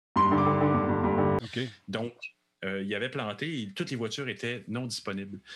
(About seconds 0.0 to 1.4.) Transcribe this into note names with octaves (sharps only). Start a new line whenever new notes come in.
G2 C6
D3
D6
D3
D3
G2
G2
G2
D3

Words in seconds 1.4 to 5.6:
OK. Donc, euh, il avait planté toutes les voitures étaient non disponibles.